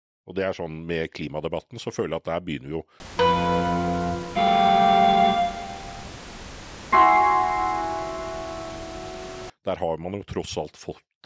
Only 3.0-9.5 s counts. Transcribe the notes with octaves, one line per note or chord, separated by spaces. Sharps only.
F2 F4 B4
F#3 G3 A3 G4 F5
E4 F#4 G#5 C6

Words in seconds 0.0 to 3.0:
Og det er sånn Med klimadebatten så føler jeg at der begynner jo